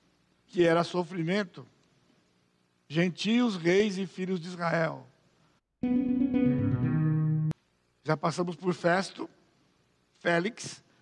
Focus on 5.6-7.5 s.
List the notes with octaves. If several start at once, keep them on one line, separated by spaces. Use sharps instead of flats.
B3
C#4
B3
C#4
B3
C#3
G#2
B2
D#3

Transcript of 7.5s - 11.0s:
Já passamos por Festo, Félix,